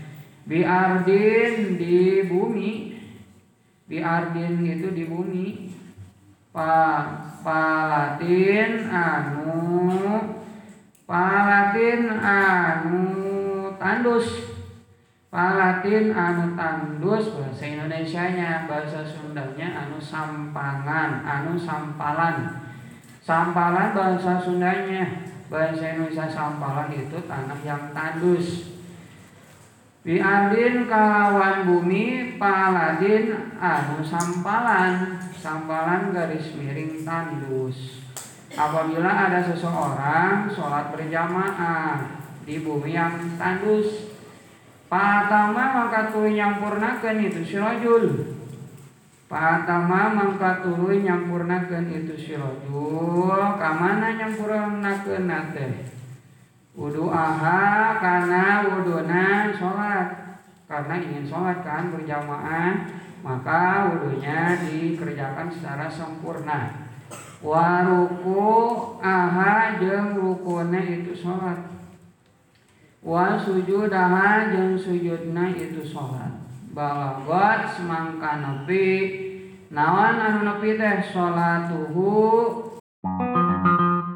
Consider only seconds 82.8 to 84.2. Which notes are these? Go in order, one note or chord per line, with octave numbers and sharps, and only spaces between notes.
F#2
B3
F3
F#2
F3
F3